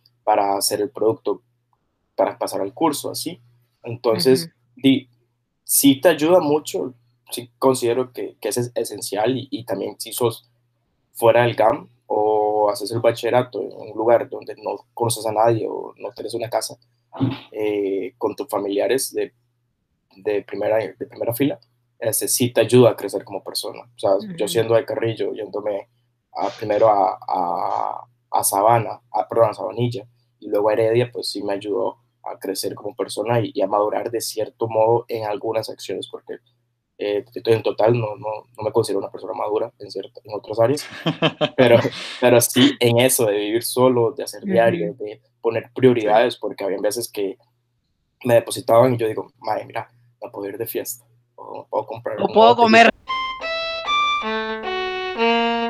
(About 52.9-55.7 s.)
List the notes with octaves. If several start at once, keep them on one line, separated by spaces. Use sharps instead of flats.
C6
E5
D6
A3
F#4
A#3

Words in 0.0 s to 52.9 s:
para hacer el producto, para pasar al curso, así. Entonces, di, sí te ayuda mucho, sí considero que, que es es- esencial y, y también si sos fuera del GAM o haces el bachillerato en un lugar donde no conoces a nadie o no tienes una casa eh, con tus familiares de, de, primera, de primera fila, ese sí te ayuda a crecer como persona. O sea, yo Ujú. siendo de Carrillo, yéndome a, primero a, a, a Sabana, a, perdón, a Sabanilla, y luego a Heredia, pues sí me ayudó a crecer como persona y, y a madurar de cierto modo en algunas acciones, porque eh, en total no, no, no me considero una persona madura en, cierta, en otras áreas, pero, pero sí en eso de vivir solo, de hacer diario, de poner prioridades, porque había veces que me depositaban y yo digo, madre, mira, no puedo ir de fiesta, o no puedo comprar O puedo comer.